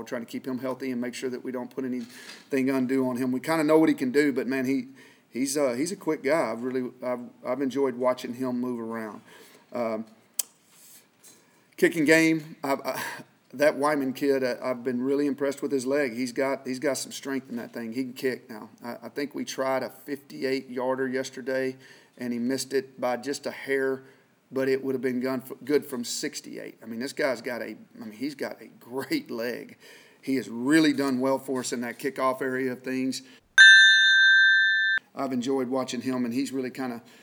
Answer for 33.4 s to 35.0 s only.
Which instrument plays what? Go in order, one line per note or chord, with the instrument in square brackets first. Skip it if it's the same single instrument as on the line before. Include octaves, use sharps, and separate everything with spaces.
[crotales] G6 A6